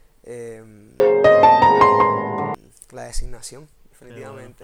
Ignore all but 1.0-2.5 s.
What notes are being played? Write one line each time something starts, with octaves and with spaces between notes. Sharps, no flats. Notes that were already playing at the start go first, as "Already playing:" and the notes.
Already playing: C#3 F#3 A#3 C#4 C5
D#5
A5
D#3 G#3 B3 E4 A#5
C6
C6
D3 F#3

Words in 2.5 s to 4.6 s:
la designación, definitivamente.